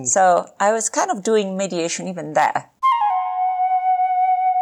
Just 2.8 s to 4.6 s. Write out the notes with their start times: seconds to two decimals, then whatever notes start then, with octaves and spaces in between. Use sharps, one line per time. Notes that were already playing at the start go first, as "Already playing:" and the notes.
2.83 C6
2.92 A#5
3.01 G#5
3.10 F#5